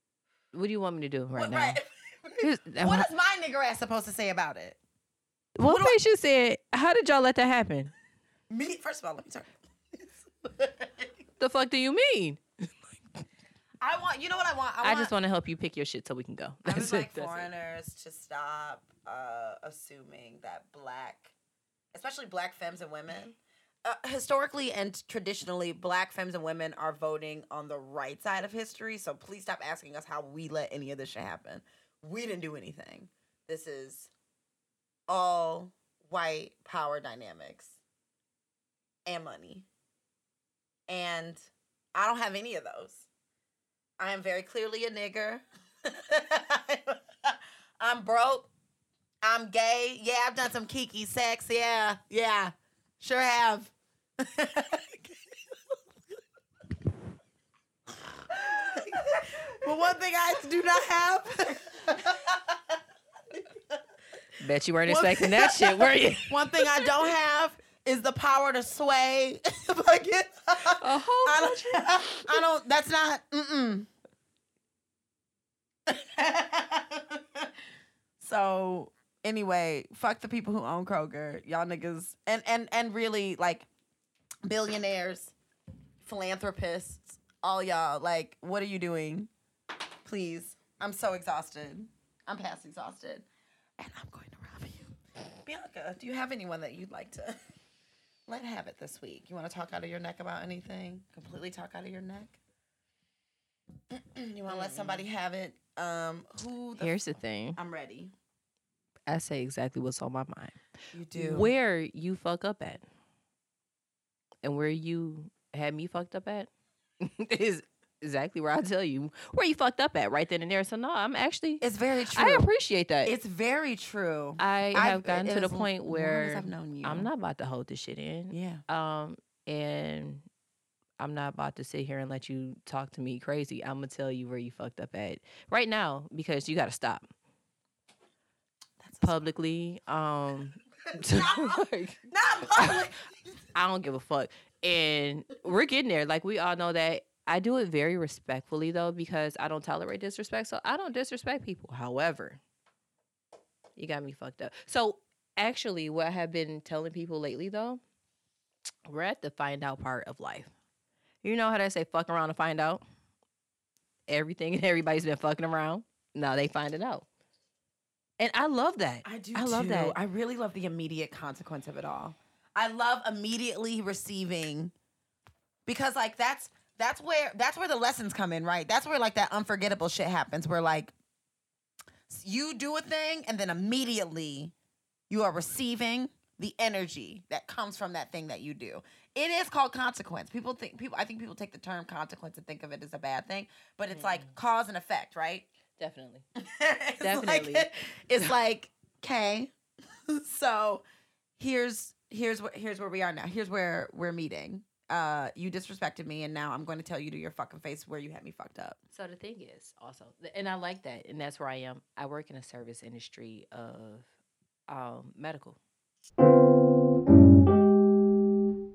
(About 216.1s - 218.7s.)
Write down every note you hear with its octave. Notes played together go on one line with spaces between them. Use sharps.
D3 B3 C4 F4
F#2 A2 G3 C#4
G#3 G4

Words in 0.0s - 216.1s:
What do you want me to do right What- now? right. What is my nigger ass supposed to say about it? What makes you said? How did y'all let that happen? Me, first of all, let me turn. The fuck do you mean? I want. You know what I want? I, just want to help you pick your shit so we can go. I would That's like it. That's it. foreigners to stop uh, assuming that black, especially black femmes and women, uh, historically and traditionally, black femmes and women are voting on the right side of history. So please stop asking us how we let any of this shit happen. We didn't do anything. This is all white power dynamics and money. And I don't have any of those. I am very clearly a nigger. I'm broke. I'm gay. Yeah, I've done some kiki sex. Yeah, yeah, sure have. but one thing I do not have. Bet you weren't expecting that shit, were you? One thing I don't have is the power to sway. if I A whole I don't. I don't. That's not. Mm-mm. so anyway, fuck the people who own Kroger, y'all niggas, and and and really like billionaires, philanthropists, all y'all. Like, what are you doing? Please, I'm so exhausted. I'm past exhausted, and I'm going to rob you. Bianca, do you have anyone that you'd like to let have it this week? You want to talk out of your neck about anything? Completely talk out of your neck? you want to let somebody have it? Um, who? The Here's the thing. I'm ready. I say exactly what's on my mind. You do. Where you fuck up at, and where you had me fucked up at, is exactly where I tell you where you fucked up at right then and there. So no, I'm actually. It's very true. I appreciate that. It's very true. I I've- have gotten to the point where I've known you. I'm not about to hold this shit in. Yeah. Um, and I'm not about to sit here and let you talk to me crazy. I'm gonna tell you where you fucked up at right now because you got to stop That's publicly. Um, like, not public. I don't give a fuck. And we're getting there. Like we all know that. I do it very respectfully though because I don't tolerate disrespect. So I don't disrespect people. However, you got me fucked up. So Actually, what I have been telling people lately though, we're at the find out part of life. You know how they say fuck around to find out? Everything and everybody's been fucking around. Now they find it out. And I love that. I do I love too. that. I really love the immediate consequence of it all. I love immediately receiving because like that's that's where that's where the lessons come in, right? That's where like that unforgettable shit happens where like you do a thing and then immediately you are receiving the energy that comes from that thing that you do. It is called consequence. People think people I think people take the term consequence and think of it as a bad thing, but it's like cause and effect, right? Definitely. it's Definitely. Like, it's like, okay, so here's here's what here's where we are now. Here's where we're meeting. Uh, you disrespected me, and now I'm going to tell you to your fucking face where you had me fucked up. So the thing is also, and I like that, and that's where I am. I work in a service industry of um, medical.